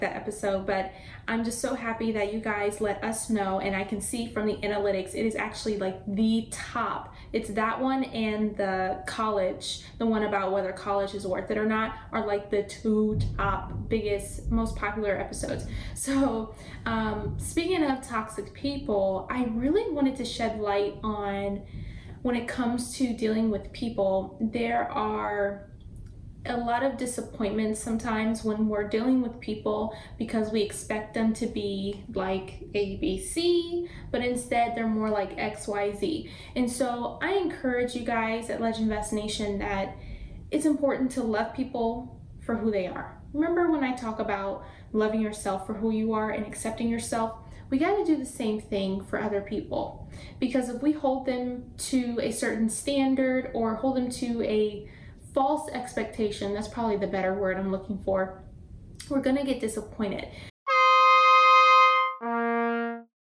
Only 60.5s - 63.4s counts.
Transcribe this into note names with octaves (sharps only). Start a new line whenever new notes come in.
C5 C6 D#6
A#3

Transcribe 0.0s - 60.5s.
that episode, but I'm just so happy that you guys let us know. And I can see from the analytics, it is actually like the top. It's that one and the college, the one about whether college is worth it or not, are like the two top biggest, most popular episodes. So, um, speaking of toxic people, I really wanted to shed light on when it comes to dealing with people, there are a lot of disappointment sometimes when we're dealing with people because we expect them to be like ABC, but instead they're more like XYZ. And so I encourage you guys at Legend Vest Nation that it's important to love people for who they are. Remember when I talk about loving yourself for who you are and accepting yourself? We got to do the same thing for other people. Because if we hold them to a certain standard or hold them to a false expectation, that's probably the better word I'm looking for, we're going to get disappointed.